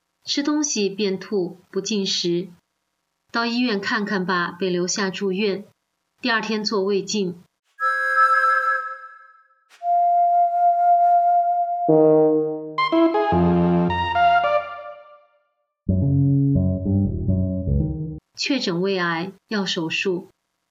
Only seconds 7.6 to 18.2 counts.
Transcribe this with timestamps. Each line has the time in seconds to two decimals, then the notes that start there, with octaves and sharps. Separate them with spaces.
7.81 C5 E6 G#6
9.82 F5
11.89 D#3
12.78 C6
12.92 E4
13.14 G#4
13.32 F2
13.90 A#5
14.15 F5
14.44 D5
15.89 F#2
16.02 C#3
16.55 F#2
16.85 G2
17.05 E1
17.28 F#2
17.67 C#2
17.80 D#3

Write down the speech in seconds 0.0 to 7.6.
吃东西便吐，不进食，到医院看看吧，被留下住院。第二天做胃镜，